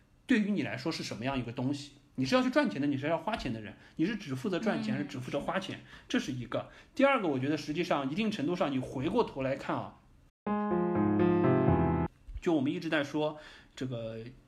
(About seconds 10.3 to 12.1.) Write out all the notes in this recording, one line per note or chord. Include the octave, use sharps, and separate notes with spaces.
G#3
F3
G#2
F3
C3
E2